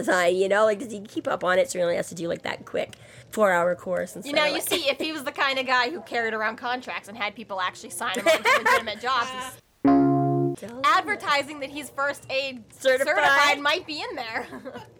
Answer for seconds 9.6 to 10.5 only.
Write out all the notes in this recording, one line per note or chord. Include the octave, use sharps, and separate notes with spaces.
C#3 F4